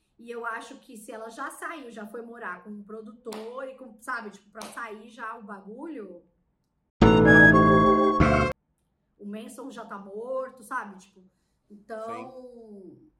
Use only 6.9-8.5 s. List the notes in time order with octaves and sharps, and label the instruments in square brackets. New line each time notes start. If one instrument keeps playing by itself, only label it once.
[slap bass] A1 B2 E3 [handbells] D#4 A4 B4 [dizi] A#5
[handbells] A3 D#4 [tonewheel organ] D5 G#5 [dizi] G#6
[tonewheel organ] G4 C5 [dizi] C#6
[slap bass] D2 B2 [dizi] C5 [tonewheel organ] E5 F5 C#6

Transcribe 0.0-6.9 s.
E eu acho que se ela já saiu, já foi morar com um produtor e com, sabe, tipo, pra sair já o bagulho,